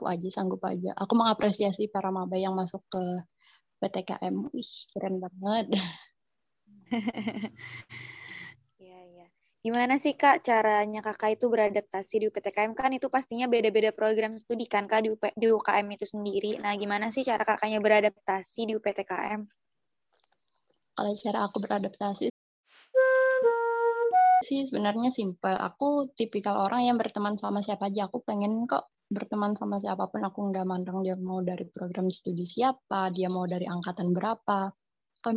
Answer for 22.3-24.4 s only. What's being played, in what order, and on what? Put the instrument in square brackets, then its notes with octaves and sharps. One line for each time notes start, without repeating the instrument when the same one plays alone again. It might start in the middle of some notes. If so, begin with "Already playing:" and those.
[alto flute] C5
A#4
F#5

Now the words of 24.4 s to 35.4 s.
sih sebenarnya simpel. Aku tipikal orang yang berteman sama siapa aja. Aku pengen kok berteman sama siapa pun. Aku nggak mandang dia mau dari program studi siapa, dia mau dari angkatan berapa. Kalau